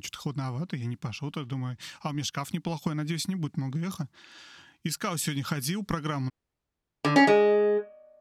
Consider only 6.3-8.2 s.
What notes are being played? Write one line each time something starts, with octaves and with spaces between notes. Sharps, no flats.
D3
C#4
G#3